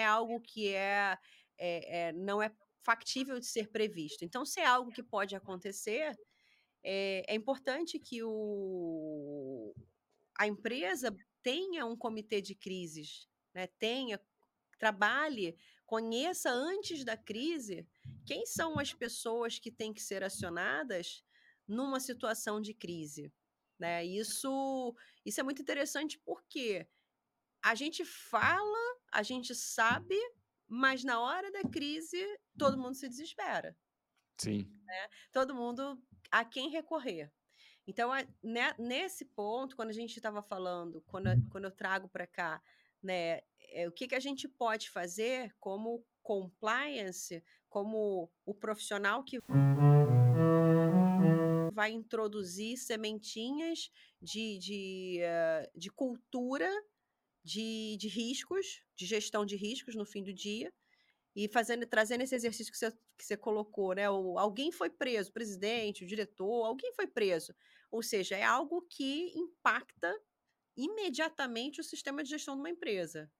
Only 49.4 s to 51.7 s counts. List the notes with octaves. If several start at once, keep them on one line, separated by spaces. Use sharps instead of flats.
C#3
D3
B2
E3
F#3
E3